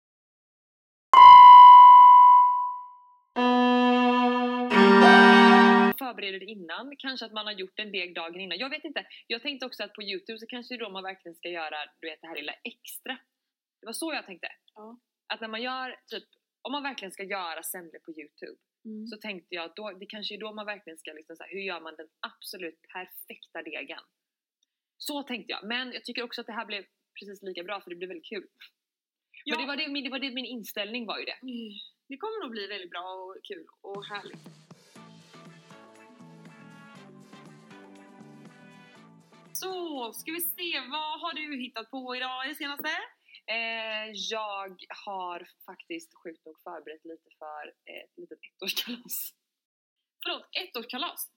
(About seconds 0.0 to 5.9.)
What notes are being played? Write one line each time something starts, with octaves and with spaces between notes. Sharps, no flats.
B5 C6
B3
G3 A#3
F#5 G5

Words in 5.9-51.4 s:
förbereder innan. Kanske att man har gjort en deg dagen innan. Jag vet inte. Jag tänkte också att på Youtube så kanske då man verkligen ska göra du vet, det här lilla extra. Det var så jag tänkte. Ja. Att när man gör, typ, om man verkligen ska göra semlor på Youtube Mm. så tänkte jag att då, det kanske är då man verkligen ska liksom så här, hur gör man den absolut perfekta degen? Så tänkte jag. Men jag tycker också att det här blev precis lika bra för det blev väldigt kul. Ja. Men det var det, min- det var det min inställning var ju det. Mm. Det kommer nog bli väldigt bra och kul och härligt. Så, ska vi se, vad har du hittat på idag i det senaste? Eh, jag har faktiskt sjukt nog förberett lite för ett litet ettårskalas. Förlåt, ettårskalas?